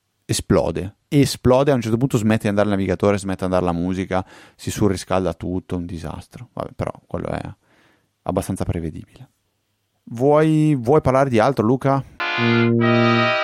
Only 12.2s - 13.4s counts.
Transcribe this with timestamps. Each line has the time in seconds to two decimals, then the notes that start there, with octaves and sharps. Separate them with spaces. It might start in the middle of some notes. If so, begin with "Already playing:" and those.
Already playing: G#3 B3 D4 F4
12.39 A#2
12.81 E4 G4 A#4 D#5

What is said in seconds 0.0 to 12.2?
esplode. Esplode, a un certo punto smette di andare il navigatore, smette di andare la musica, si surriscalda tutto, un disastro. Vabbè, però quello è abbastanza prevedibile. Vuoi, vuoi parlare di altro, Luca?